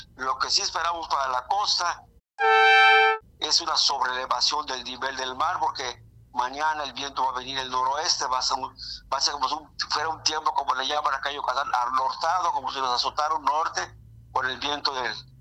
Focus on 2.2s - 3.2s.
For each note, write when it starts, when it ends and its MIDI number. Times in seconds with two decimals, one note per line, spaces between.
2.41 3.11 69
2.41 3.11 79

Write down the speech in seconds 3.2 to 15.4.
es una sobrelevación del nivel del mar, porque mañana el viento va a venir del noroeste, va a ser, va a ser como si fuera un tiempo, como le llaman acá en Yucatán, anortado, como si nos azotara un norte con el viento del